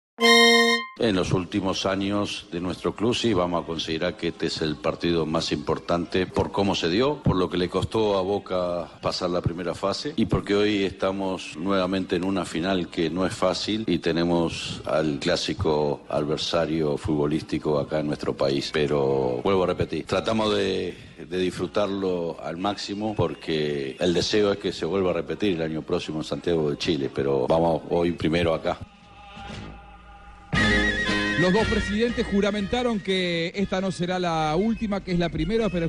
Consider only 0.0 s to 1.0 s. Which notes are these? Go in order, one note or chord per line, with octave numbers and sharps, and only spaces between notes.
A#3 C6 A#6